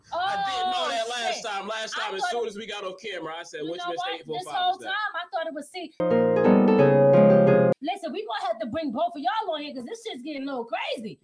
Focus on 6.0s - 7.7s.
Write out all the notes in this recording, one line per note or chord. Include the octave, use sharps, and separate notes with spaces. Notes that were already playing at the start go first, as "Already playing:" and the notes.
Already playing: F3 D#4 C5
A#2 A#4
G#4
G3 B3 D#4 A4
A4
C#3 G#4
F3 G#3
G4
C3 G#4